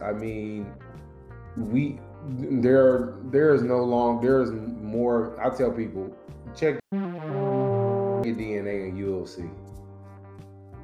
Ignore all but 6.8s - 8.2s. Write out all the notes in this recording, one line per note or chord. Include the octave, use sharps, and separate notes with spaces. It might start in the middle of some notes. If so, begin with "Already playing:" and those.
G3
F3
D#3
C#3 G3
C3
A#2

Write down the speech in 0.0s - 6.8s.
I mean, we there there is no long there is more. I tell people, check